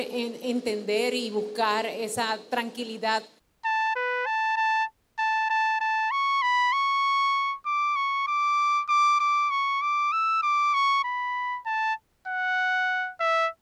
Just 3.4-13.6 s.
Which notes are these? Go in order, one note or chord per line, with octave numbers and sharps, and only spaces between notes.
A5
B4
A5
A5
A5
A5
A5
C#6
B5
C#6
D6
C#6
D6
D6
D6
C#6
D6
E6
D6
C#6
B5
A5
F#5
E5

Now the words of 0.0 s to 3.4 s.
en- entender y buscar esa tranquilidad